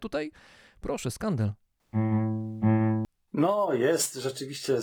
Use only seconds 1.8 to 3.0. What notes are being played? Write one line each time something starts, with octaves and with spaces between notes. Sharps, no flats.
A2
A2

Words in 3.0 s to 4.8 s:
No, jest rzeczywiście